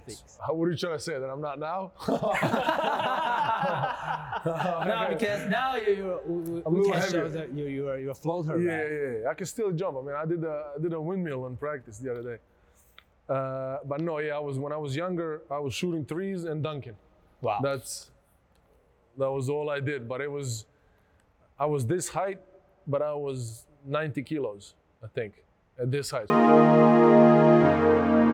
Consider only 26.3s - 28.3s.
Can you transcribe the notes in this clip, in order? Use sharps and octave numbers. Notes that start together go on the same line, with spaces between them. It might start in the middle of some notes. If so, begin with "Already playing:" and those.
Already playing: D#3 A#3 F4 G#4 D#5
F2 C#3 A#3 D#4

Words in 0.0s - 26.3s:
athletes. How, what are you trying to say? That I'm not now? no, because now you you we, I'm a we little can show heavier. that you you are you're a floater. yeah, right? yeah, yeah. I can still jump. I mean, I did a, I did a windmill in practice the other day. Uh, but no, yeah, I was when I was younger, I was shooting threes and dunking. Wow. That's that was all I did. But it was, I was this height, but I was 90 kilos, I think, at this height.